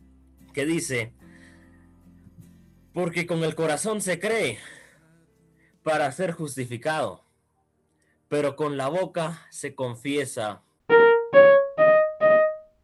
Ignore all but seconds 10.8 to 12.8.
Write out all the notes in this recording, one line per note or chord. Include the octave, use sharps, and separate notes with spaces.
A#4
C#5
D#5
D#5